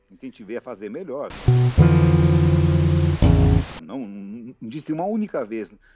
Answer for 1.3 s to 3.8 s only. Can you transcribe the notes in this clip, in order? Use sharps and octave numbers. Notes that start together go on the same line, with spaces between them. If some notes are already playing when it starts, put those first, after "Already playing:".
B2
F2 D3 E3 F3
G#1 E2 C#3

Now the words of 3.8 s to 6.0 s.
Não, não, não disse uma única vez,